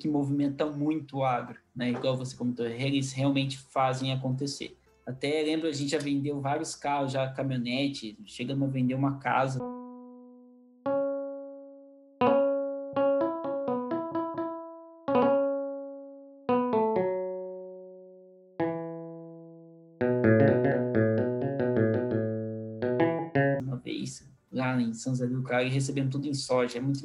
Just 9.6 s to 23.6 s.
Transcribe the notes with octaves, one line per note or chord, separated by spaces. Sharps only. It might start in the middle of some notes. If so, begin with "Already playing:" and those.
Already playing: B3
C#4
B3
C#4
C#4
E4
C#4
B3
E4
E4
E4
C#4
B3
C#4
B3
A3
F#3
E3
B2
A2
C#3
B2
C#3
B2
A2
B2
C#3
B2
A2
B2
A2
B2
E3
C#3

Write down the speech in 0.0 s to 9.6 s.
que movimentam muito o agro, né, igual você comentou, eles realmente fazem acontecer. Até lembro, a gente já vendeu vários carros, já caminhonete, chegamos a vender uma casa